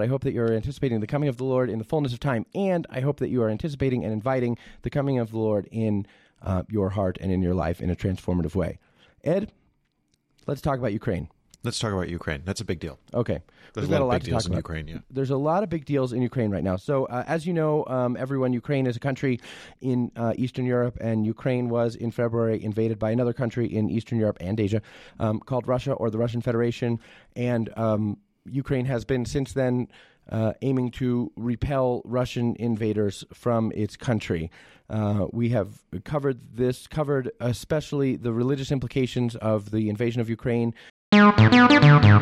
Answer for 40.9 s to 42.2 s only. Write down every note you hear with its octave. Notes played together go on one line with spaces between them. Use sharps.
G#3
A2
B3
D4
D3
G#2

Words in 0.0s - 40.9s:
I hope that you're anticipating the coming of the Lord in the fullness of time. And I hope that you are anticipating and inviting the coming of the Lord in uh, your heart and in your life in a transformative way. Ed, let's talk about Ukraine. Let's talk about Ukraine. That's a big deal. Okay, There's We've a got lot of big deals in. Ukraine, yeah. There's a lot of big deals in Ukraine right now. So, uh, as you know, um, everyone, Ukraine is a country in uh, Eastern Europe, and Ukraine was in February invaded by another country in Eastern Europe and Asia um, called Russia or the Russian Federation. And um, Ukraine has been since then uh, aiming to repel Russian invaders from its country. Uh, we have covered this, covered especially the religious implications of the invasion of Ukraine